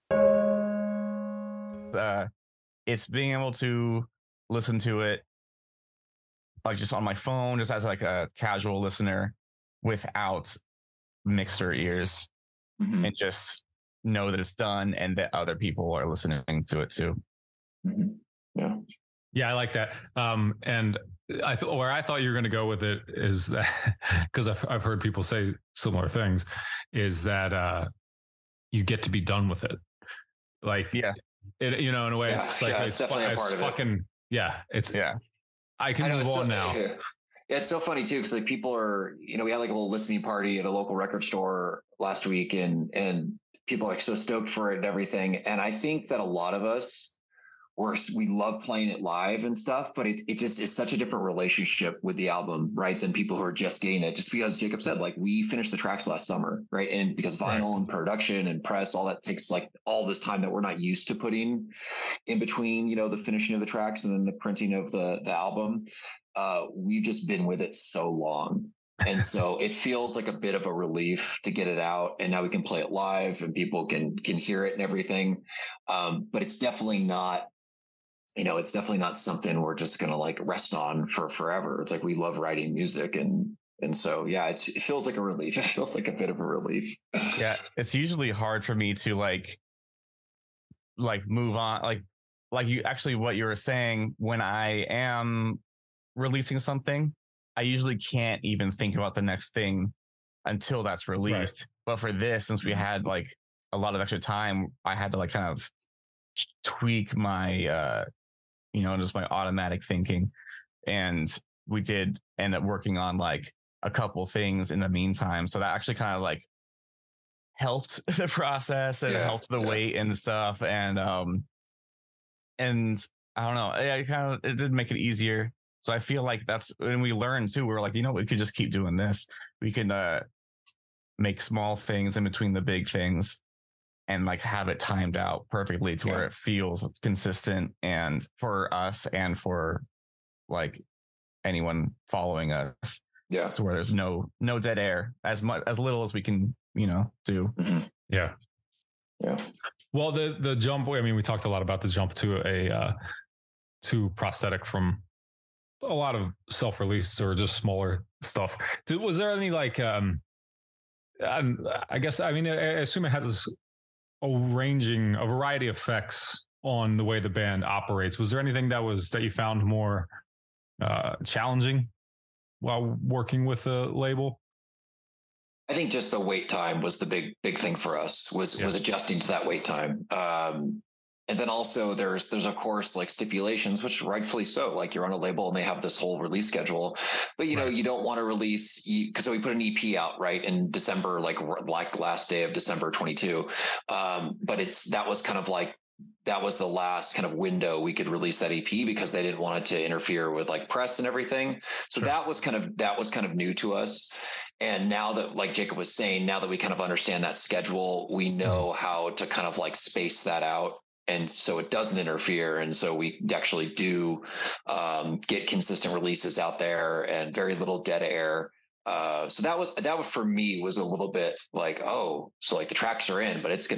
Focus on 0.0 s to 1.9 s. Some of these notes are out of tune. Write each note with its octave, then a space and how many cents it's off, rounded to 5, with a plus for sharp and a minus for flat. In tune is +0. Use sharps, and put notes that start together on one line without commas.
G#3 +0 C#5 -25